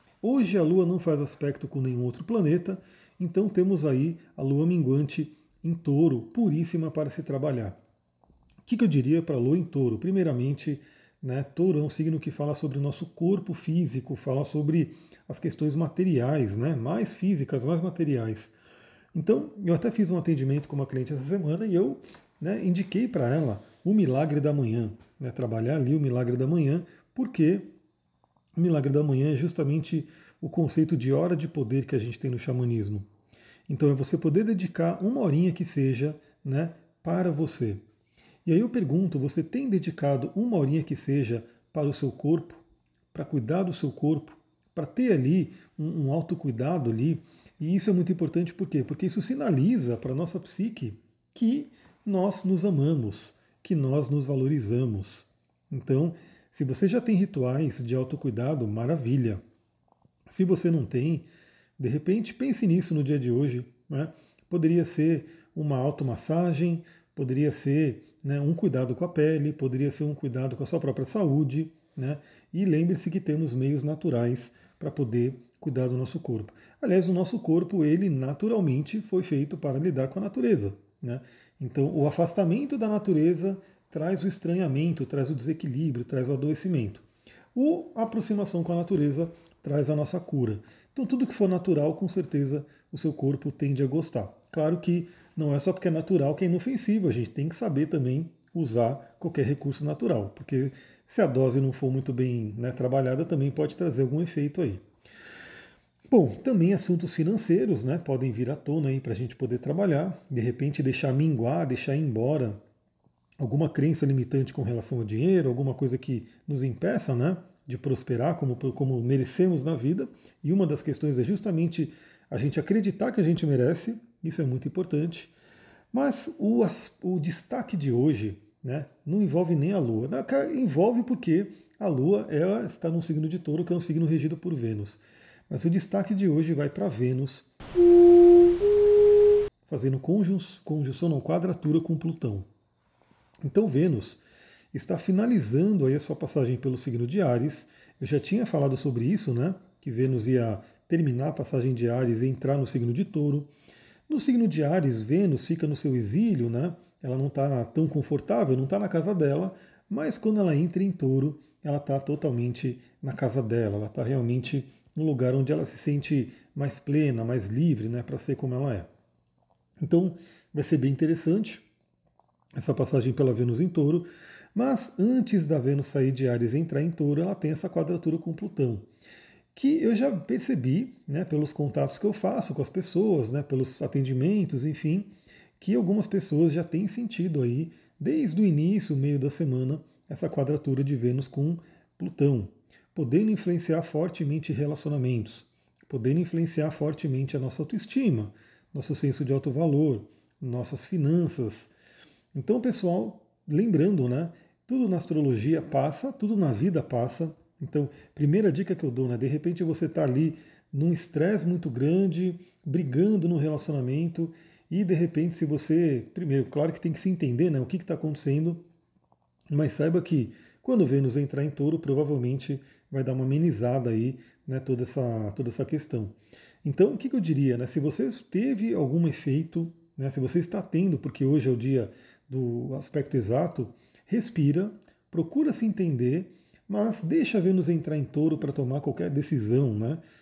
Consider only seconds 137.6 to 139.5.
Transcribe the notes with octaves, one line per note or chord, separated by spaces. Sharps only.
F4
G#4